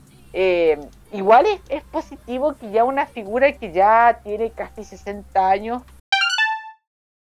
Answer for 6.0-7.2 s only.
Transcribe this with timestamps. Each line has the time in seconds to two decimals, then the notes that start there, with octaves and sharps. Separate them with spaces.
6.12 G5
6.21 F6
6.30 F#6
6.38 A5